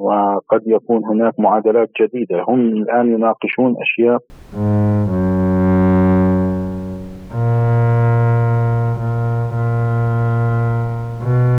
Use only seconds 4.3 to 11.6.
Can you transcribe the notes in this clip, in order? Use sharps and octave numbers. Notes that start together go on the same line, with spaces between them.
G#2
F#2
A#2
A#2
A#2
B2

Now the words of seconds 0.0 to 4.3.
وقد يكون هناك معادلات جديدة، هم الآن يناقشون أشياء